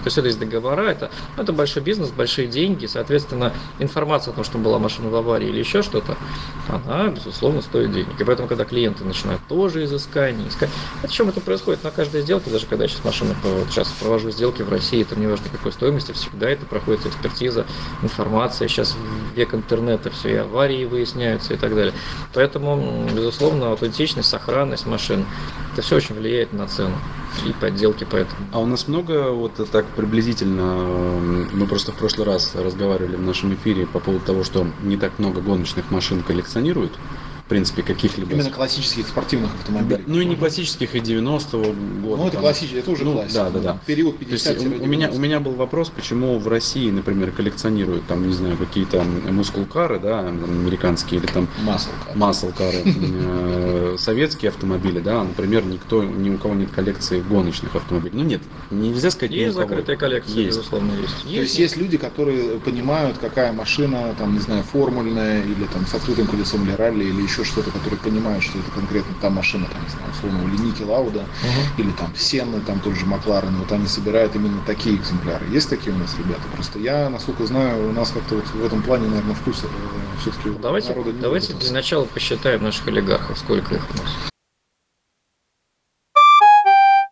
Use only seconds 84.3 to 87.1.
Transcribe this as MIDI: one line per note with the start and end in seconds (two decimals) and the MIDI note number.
86.16 86.40 86
86.41 86.59 80
86.66 87.00 79